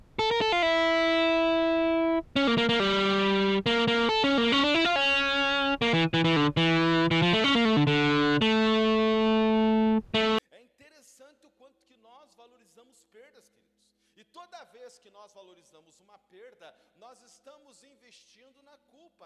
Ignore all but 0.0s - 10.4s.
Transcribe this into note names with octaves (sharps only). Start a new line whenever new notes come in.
A4
A#4
A4
F4
E4
C#4
A#3
A#3
A#3
G3
A#3
A#3
A4
C#4
A#3
C#4
D4
E4
F4
C#4
A#3
E3
E3
E3
D3
E3
E3
F3
A3
C#4
A#3
A3
D3
D3
A3
A3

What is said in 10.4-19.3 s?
É interessante o quanto que nós valorizamos perdas, queridos. E toda vez que nós valorizamos uma perda, nós estamos investindo na culpa.